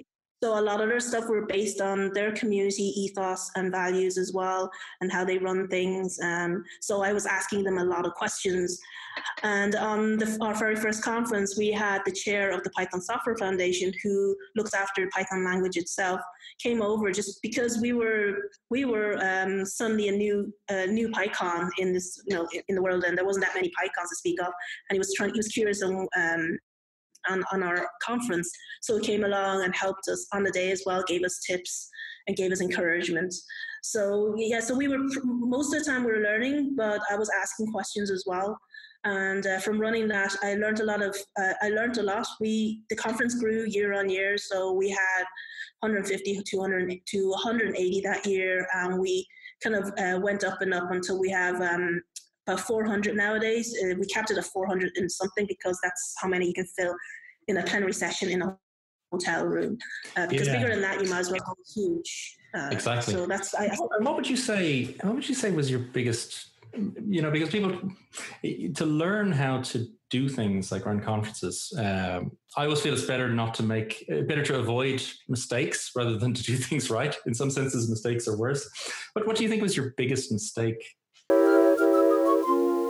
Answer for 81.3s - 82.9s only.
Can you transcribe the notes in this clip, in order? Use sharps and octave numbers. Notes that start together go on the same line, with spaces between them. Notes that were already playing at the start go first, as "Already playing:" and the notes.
Already playing: E4 G4 A#4 C#5
F6
E4 G4 A#4 C#5 F6
E6
D#6
C#6
C#4 F4 A#4 C6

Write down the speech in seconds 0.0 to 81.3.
UK. So a lot of their stuff were based on their community ethos and values as well, and how they run things. Um, so I was asking them a lot of questions. And on the, our very first conference, we had the chair of the Python Software Foundation, who looks after Python language itself, came over just because we were we were um, suddenly a new new PyCon in this you know in the world, and there wasn't that many PyCons to speak of. And he was trying he was curious on um, on, on our conference. So he came along and helped us on the day as well, gave us tips and gave us encouragement. So yeah, so we were most of the time we were learning, but I was asking questions as well. And uh, from running that, I learned a lot of. Uh, I learned a lot. We the conference grew year on year, so we had 150 to 200 to 180 that year, and we kind of uh, went up and up until we have um, about 400 nowadays. Uh, we capped it at 400 and something because that's how many you can fill in a plenary session in a hotel room. Uh, because yeah. bigger than that, you might as well go huge. Uh, exactly. So that's. I, and what would you say? What would you say was your biggest? You know, because people to learn how to do things like run conferences. Um, I always feel it's better not to make, better to avoid mistakes rather than to do things right. In some senses, mistakes are worse. But what do you think was your biggest mistake